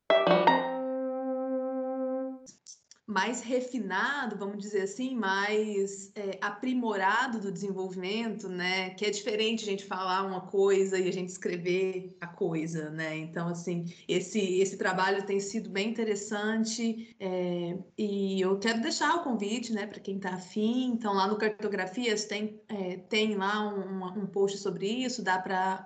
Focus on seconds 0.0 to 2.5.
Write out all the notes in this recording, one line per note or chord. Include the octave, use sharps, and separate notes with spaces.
G4 E5
F3 G3 F#4
C4 A#5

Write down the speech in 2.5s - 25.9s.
mais refinado, vamos dizer assim, mais é, aprimorado do desenvolvimento, né? Que é diferente a gente falar uma coisa e a gente escrever a coisa, né? Então, assim, esse, esse trabalho tem sido bem interessante é, e eu quero deixar o convite, né, para quem está afim. Então, lá no Cartografias tem, é, tem lá um, um post sobre isso, dá para